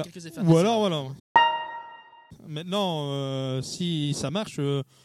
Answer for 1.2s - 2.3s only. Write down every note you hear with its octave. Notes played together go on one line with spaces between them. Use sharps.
A#5